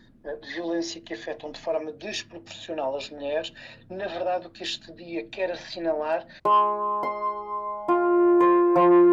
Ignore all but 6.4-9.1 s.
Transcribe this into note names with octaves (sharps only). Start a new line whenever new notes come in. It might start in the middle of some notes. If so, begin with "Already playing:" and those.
G#3
C6
F4
C5
F3